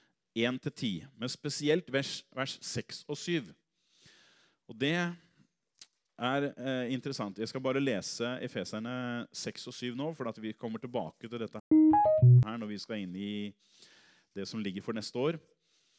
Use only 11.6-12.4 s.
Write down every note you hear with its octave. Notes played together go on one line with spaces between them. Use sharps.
D#4
G#5
D#5
B2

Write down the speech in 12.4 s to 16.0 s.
her når vi skal inn i det som ligger for neste år.